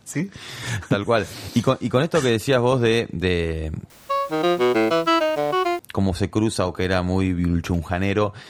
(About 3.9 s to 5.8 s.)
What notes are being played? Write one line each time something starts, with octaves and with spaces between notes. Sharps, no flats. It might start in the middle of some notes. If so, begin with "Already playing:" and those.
C#5
D#3
F3
B2
A2
E3
E4
D#4
D3
F#4
F4